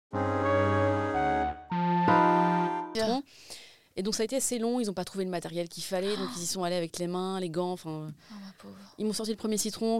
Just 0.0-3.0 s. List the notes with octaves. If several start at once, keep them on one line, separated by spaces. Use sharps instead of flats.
G2 C4 C#4 D#4 G#4
C#5
D2 F#5
F3 A5
D#4 F4 G4 B4 F5 G5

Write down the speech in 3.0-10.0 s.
citrons. Et donc ça a été assez long. Ils n'ont pas trouvé le matériel qu'il fallait. Donc ils y sont allés avec les mains, les gants. Enfin, Oh ma pauvre. ils m'ont sorti le premier citron.